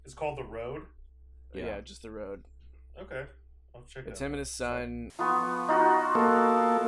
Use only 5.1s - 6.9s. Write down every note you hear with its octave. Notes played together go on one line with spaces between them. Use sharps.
F3 B3 C#6
D#4 F4 F#4
A#3 A4